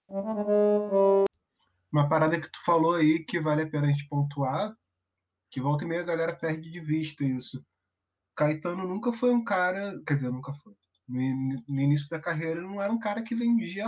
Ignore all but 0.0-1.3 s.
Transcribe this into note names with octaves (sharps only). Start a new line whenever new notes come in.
G3
A3
G#3
G#3
G3